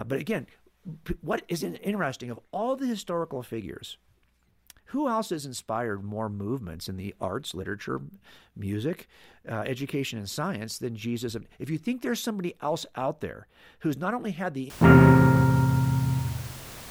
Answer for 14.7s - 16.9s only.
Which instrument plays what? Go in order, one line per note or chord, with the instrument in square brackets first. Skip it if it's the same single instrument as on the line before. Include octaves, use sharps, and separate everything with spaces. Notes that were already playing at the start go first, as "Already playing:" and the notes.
[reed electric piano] E2 A2 C3 A#5 F6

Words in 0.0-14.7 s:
but again, what is interesting of all the historical figures, who else has inspired more movements in the arts, literature, music, uh, education, and science than Jesus? If you think there's somebody else out there who's not only had the